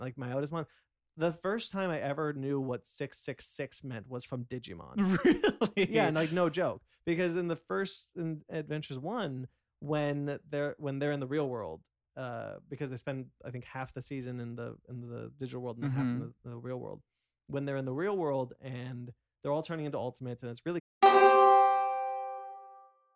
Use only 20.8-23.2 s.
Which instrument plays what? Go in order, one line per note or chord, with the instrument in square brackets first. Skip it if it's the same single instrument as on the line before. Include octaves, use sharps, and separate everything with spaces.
[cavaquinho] G4 C5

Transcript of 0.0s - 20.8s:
Like Myotismon, the first time I ever knew what six six six meant was from Digimon. Really? yeah, and like no joke, because in the first in Adventures one, when they're when they're in the real world, uh, because they spend I think half the season in the in the digital world and then half in the, the real world. When they're in the real world and they're all turning into ultimates, and it's really